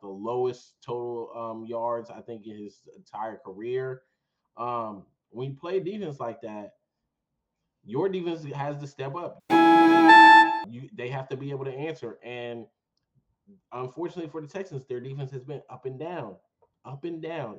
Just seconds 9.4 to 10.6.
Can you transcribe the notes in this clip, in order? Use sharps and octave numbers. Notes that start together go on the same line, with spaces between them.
E4 G#5
A5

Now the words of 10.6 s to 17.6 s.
You they have to be able to answer. And unfortunately for the Texans, their defense has been up and down, up and down.